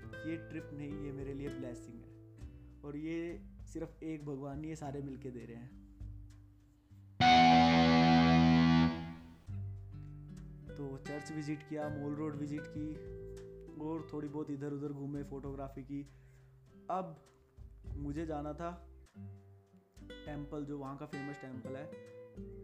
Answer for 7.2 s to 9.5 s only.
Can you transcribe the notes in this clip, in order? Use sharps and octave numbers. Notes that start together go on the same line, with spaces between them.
E2 F#5